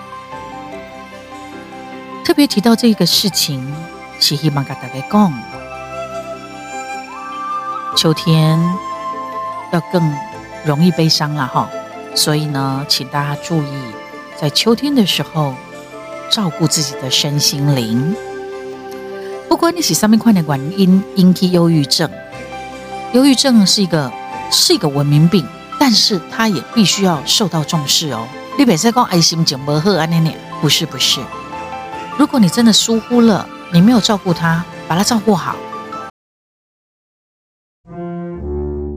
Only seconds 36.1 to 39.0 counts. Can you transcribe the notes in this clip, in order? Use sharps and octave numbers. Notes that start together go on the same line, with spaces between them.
F3
D2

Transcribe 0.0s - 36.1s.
特别提到这个事情，是希望跟大家讲，秋天要更容易悲伤了哈。所以呢，请大家注意，在秋天的时候。照顾自己的身心灵，不管你是什么样的原因引起忧郁症，忧郁症是一个是一个文明病，但是它也必须要受到重视哦。你别再讲爱心情不好啊，那那不是不是。如果你真的疏忽了，你没有照顾他，把他照顾好，